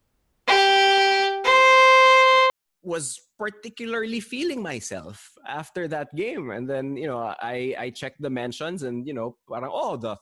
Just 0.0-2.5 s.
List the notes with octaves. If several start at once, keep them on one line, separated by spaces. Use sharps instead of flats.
G4
C5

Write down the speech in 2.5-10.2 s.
was particularly feeling myself after that game. And then you know i i checked the mentions and you know parang, oh the